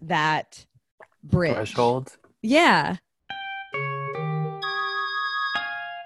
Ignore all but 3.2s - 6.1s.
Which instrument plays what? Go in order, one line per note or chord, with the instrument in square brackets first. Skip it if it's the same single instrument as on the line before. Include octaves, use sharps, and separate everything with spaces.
[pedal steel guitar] G5
[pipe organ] C#3 [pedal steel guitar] C#5
[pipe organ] D#3 [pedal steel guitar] G4
[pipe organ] C#6 D#6 G#6
[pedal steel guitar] F5 G#5